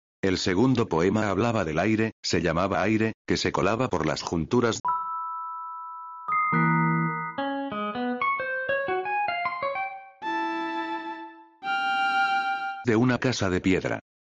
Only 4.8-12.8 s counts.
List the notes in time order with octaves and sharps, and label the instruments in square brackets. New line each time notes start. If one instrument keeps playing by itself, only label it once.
[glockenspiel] B5 E6
D#6 C7
[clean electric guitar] E3 A#3 A#4 [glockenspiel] A#5 F#6 B6
[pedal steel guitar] C#4
G#3
B3
C#6
C5
C#5
F#4
G#5
F5
C6
C#5
G5
[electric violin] E4 A5
G5 F6